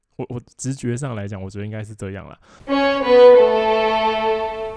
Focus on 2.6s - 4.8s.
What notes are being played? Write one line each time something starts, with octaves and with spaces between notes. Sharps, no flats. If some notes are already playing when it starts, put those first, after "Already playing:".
C#4 C#5
B3 B4
A3 A4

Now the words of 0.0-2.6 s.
我我直觉上来讲，我觉得应该是这样啦。